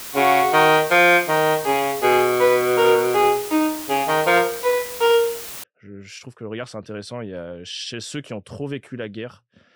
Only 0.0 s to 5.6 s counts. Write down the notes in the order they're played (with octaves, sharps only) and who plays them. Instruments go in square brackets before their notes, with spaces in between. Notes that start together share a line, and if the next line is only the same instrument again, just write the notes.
[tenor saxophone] C#3 [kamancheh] F#4
[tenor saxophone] D#3
F3
D#3
[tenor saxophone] C#3 [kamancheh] G#4
[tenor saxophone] B2 [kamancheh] G#4
[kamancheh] B4
A#4
G#4
D#4
[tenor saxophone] C#3 [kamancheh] G#4
[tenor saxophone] D#3
[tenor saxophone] F3 [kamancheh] A#4
[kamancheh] B4
A#4